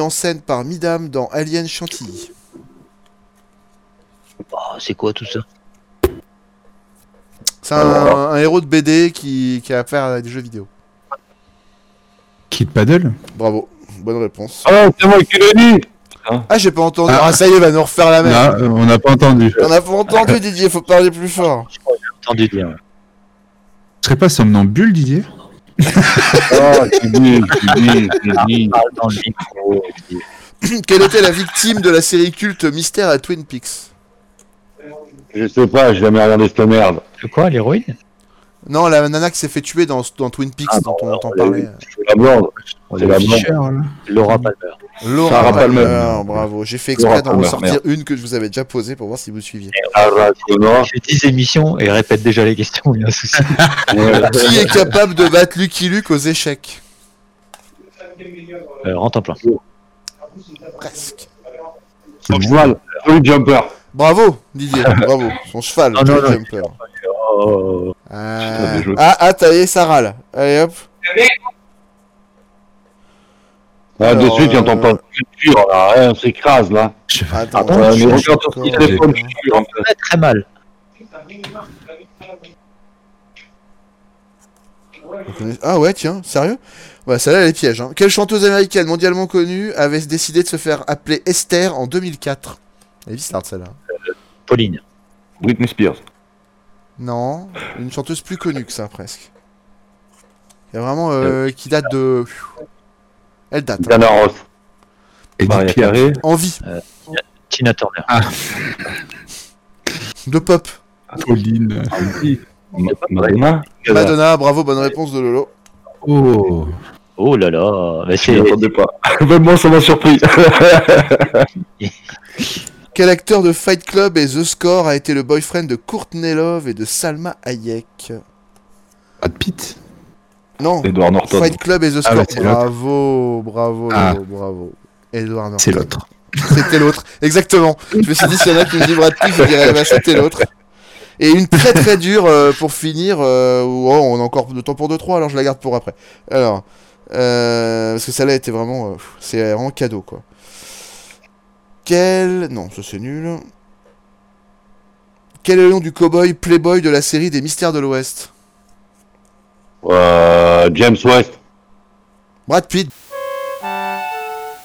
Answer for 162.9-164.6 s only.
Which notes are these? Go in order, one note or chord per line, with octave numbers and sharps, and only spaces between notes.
C5 C#5
G3 F#5 A5
A4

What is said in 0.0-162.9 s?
en scène par Midam dans Alien Chantilly? Oh, c'est quoi tout ça? C'est un, un héros de BD qui, qui a affaire à des jeux vidéo. Kid Paddle? Bravo, bonne réponse. Ah, c'est moi qui l'ai dit Ah, j'ai pas entendu. Ah. Ah, ça y est, va nous refaire la même. Non, euh, on n'a pas entendu. On a pas entendu, Didier, faut parler plus fort. Entendu dire. Tu serais pas somnambule Didier Ah, qui dit, qui dit, qui dit. Parle dans le micro. je dis. Quelle était la victime de la série culte Mystère à Twin Peaks? Je sais pas, j'ai jamais regardé cette merde. Le quoi, l'héroïne? Non, la nana qui s'est fait tuer dans, dans Twin Peaks Ah, dont on non, entend parler. la blonde. C'est la blonde. Laura Palmer. Laura Sarah Palmer, Palmer. bravo. J'ai fait exprès d'en ressortir une que je vous avais déjà posée pour voir si vous suiviez. Sarah Connor. J'ai 10 émissions et répète déjà les questions, il y a un souci. Ouais. Qui est capable de battre Lucky Luke aux échecs? Euh, rentre en plein. Presque. Son cheval, Johnny Jumper. Bravo, Didier, bravo. Son cheval, Non, non, Johnny non. Jumper. Oh, Ah, ah, ah, t'as eu ça râle. Allez hop. Ah, de suite, euh, entend pas de culture, là. Rien, on s'écrase, là. Je- je encore, ton téléphone, euh, en fait. très très mal. Ah ouais, tiens, sérieux? Ouais, celle-là, elle est piège. Hein. Quelle chanteuse américaine mondialement connue avait décidé de se faire appeler Esther en 2004 Elle est bizarre, celle-là. Pauline. Britney Spears. Non, une chanteuse plus connue que ça, presque. Il y a vraiment... euh, qui date de... Elle date. hein. Diana Ross. Edith Maria Piaf. Carré. En vie, Tina Turner. de pop. Pauline. Ma- Madonna. Madonna, bravo, bonne réponse de Lolo. Oh. Oh là là, mais Je c'est. attendais pas. Même moi, ça m'a surpris. Quel acteur de Fight Club et The Score a été le boyfriend de Courtney Love et de Salma Hayek? Brad Pitt. Non, Edward Norton. Fight Club et The Ah Score. bravo, bravo, Ah. Bravo. Edward Norton. C'est l'autre. C'était l'autre, exactement. Je me suis dit, s'il y en a qui me dit Brad Pitt, je dirais, bah, c'était l'autre. Et une très très dure euh, pour finir. euh, oh, on a encore de temps pour 2-3, alors je la garde pour après. Alors, euh, parce que celle-là était vraiment. c'est vraiment cadeau, quoi. Quel. Non, ça c'est nul. Quel est le nom du cowboy Playboy de la série des Mystères de l'Ouest? Euh, James West. Brad Pitt,